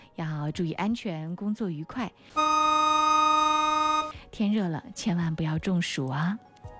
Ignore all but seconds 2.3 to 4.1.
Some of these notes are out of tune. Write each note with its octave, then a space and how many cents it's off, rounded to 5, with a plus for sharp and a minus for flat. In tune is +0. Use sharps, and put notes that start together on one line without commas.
D#4 -35 D#6 +0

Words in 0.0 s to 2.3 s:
要注意安全，工作愉快。